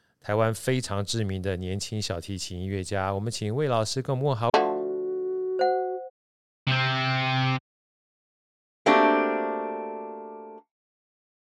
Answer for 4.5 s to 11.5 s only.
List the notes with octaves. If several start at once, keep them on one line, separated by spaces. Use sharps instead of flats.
D3 F3 A3 F#4
C5 F#5
C3 C4
A3 A#3 C4 D4 F#4 G4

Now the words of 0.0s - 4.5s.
台湾非常知名的年轻小提琴音乐家。我们请魏老师跟我们问好。